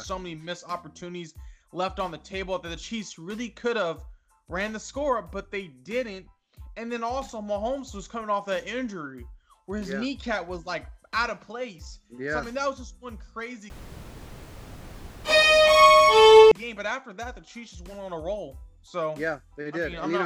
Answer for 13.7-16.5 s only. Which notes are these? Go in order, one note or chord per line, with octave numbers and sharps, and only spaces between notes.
D#5
C#6
A4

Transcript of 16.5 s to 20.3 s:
game. But after that, the Chiefs just went on a roll. So, Yeah, they I did. mean, I'm you not